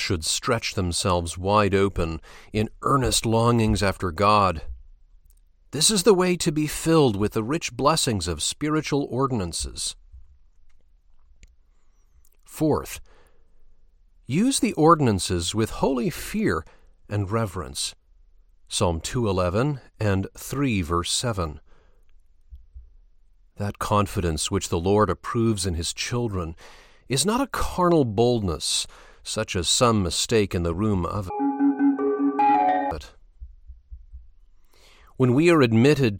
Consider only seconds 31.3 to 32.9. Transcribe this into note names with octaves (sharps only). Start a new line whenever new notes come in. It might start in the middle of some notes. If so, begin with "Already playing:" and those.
Already playing: G#4 G#5
C#4
C#4
C#4
G#4
C#4
D4 G#5
F#5
C#5
E5